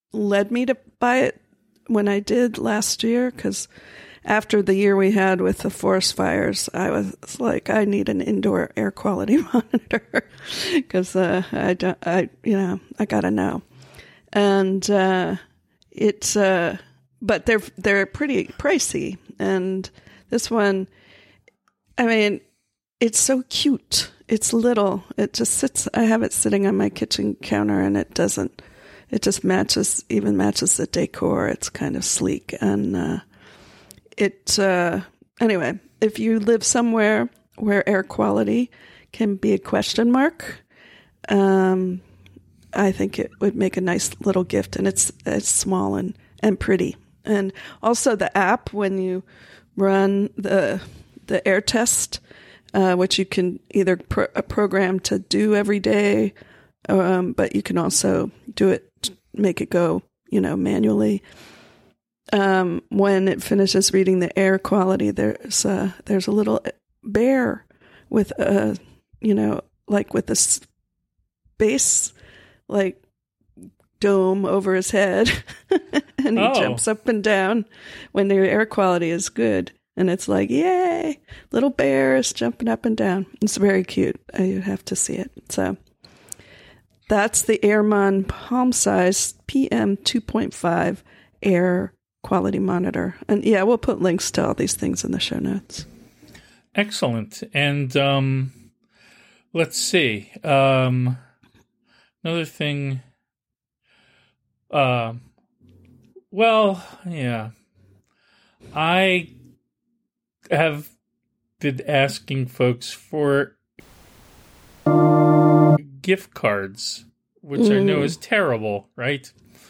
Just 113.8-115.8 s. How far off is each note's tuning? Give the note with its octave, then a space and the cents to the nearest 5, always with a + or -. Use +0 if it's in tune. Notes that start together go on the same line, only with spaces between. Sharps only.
D#3 -25 D4 +5 F4 +0